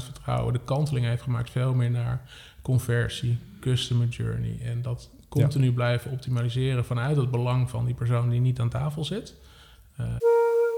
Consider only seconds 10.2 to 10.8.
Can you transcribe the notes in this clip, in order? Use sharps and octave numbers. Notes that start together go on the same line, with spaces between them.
A#4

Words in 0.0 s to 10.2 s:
vertrouwen, de kanteling heeft gemaakt. Veel meer naar conversie, customer journey. En dat continu blijven optimaliseren vanuit het belang van die persoon die niet aan tafel zit. Uh,